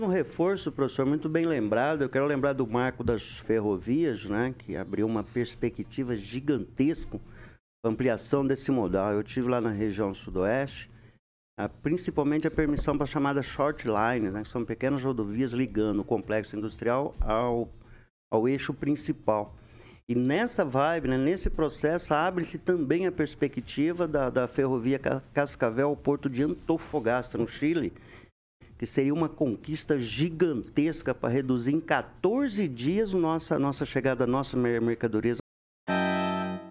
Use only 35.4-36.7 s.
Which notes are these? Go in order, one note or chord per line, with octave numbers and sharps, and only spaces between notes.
F#2 E4 D#5 E5 G5 A5 G6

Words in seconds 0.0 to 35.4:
um reforço, professor, muito bem lembrado, eu quero lembrar do marco das ferrovias, né, que abriu uma perspectiva gigantesca, ampliação desse modal. Eu tive lá na região sudoeste, a, principalmente a permissão para chamada short line, né, que são pequenas rodovias ligando o complexo industrial ao ao eixo principal. E nessa vibe, né, nesse processo, abre-se também a perspectiva da, da ferrovia Cascavel ao porto de Antofagasta, no Chile, que seria uma conquista gigantesca para reduzir em 14 dias nossa, nossa chegada, nossa mercadorias